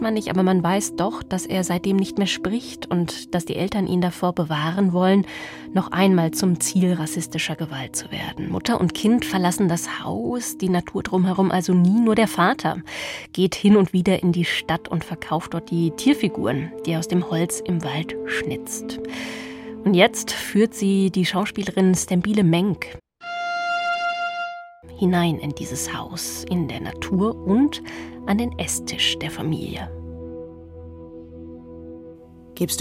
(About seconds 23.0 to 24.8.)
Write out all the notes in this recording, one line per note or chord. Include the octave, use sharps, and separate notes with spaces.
F5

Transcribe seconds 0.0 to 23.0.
man nicht, aber man weiß doch, dass er seitdem nicht mehr spricht und dass die Eltern ihn davor bewahren wollen, noch einmal zum Ziel rassistischer Gewalt zu werden. Mutter und Kind verlassen das Haus, die Natur drumherum also nie, nur der Vater geht hin und wieder in die Stadt und verkauft dort die Tierfiguren, die er aus dem Holz im Wald schnitzt. Und jetzt führt sie die Schauspielerin Stembile Menk